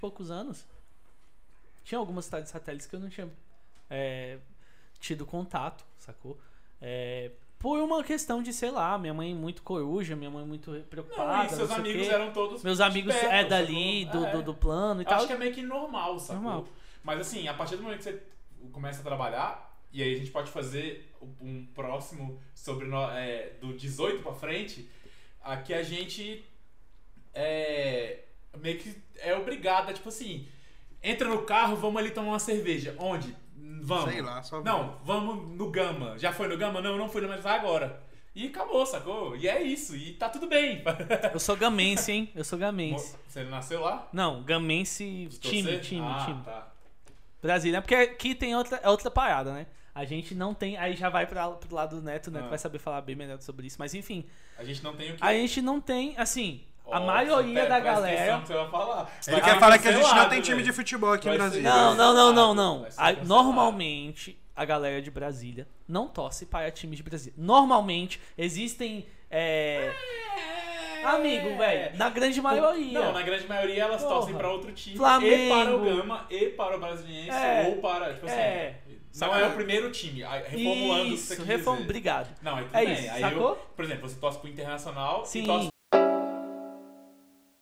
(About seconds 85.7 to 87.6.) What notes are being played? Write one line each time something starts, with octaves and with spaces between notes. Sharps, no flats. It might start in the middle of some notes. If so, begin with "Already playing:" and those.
G3 C#4 E4